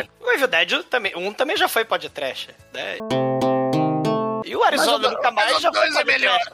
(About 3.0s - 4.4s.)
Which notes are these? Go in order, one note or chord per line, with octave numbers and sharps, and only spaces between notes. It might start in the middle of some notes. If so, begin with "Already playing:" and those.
Already playing: A3
C3
C3
D#3
A3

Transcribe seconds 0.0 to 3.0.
tempos. O Evil Dead também, um também já foi podcast, né?